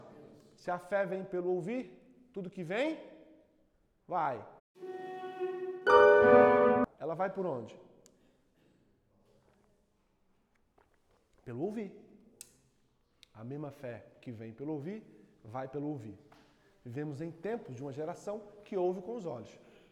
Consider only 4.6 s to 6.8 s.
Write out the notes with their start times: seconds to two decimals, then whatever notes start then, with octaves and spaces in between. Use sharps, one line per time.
4.80 F#4
5.87 A#3 G#4 B4 D5 A#5 D6 F#6
6.19 A3 B3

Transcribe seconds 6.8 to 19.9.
Ela vai por onde? Pelo ouvir. A mesma fé que vem pelo ouvir, vai pelo ouvir. Vivemos em tempos de uma geração que ouve com os olhos.